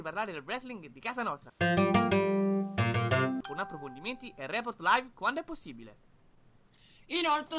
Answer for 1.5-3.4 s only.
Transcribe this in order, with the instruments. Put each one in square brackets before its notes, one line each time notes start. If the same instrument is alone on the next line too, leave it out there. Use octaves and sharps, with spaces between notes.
[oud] F3
G3
A#3
G3
A#2
A#2
C3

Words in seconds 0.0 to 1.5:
di parlare del wrestling di casa nostra